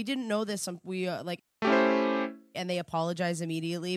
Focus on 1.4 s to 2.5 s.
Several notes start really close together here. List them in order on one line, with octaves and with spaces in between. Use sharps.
A3 G4 C#4 E4 C5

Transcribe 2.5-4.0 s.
and they apologize immediately